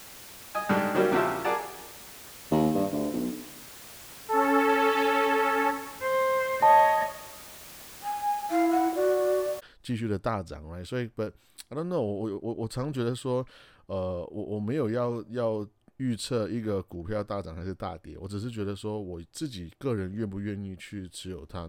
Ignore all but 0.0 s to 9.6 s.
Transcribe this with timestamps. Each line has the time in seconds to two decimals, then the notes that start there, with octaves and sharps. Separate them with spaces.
0.55 D#5 G#5
0.69 G#2 D3 G3 G#3
0.95 D#3 F#3 G3 A#3 C#4
1.12 E2 C#3 F3 F#4 G4 E5
1.45 G#4 A#4 D5 F#5 A5
2.51 D#2
2.75 G2
2.92 D2
3.13 B1
4.29 C#4 A4
6.01 C5
6.62 C#5 D#5 A5
8.03 G#5
8.51 E4 F5
8.71 F#5
8.95 F#4 D5